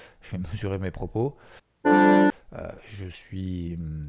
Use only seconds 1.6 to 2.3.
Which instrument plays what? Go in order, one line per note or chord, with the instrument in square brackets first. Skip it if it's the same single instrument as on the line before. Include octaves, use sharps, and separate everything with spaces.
[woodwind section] F2 D3 G3 D4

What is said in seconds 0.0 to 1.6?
je vais mesurer mes propos,